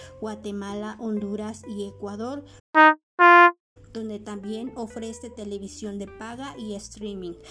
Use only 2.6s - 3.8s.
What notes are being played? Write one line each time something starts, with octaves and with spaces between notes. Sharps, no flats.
D#4
F4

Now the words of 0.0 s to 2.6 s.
Guatemala, Honduras y Ecuador,